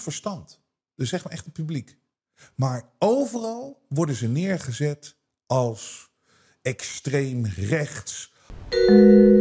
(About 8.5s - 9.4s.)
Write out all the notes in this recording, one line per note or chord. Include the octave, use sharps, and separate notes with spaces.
F#4 A#4 B4
G#3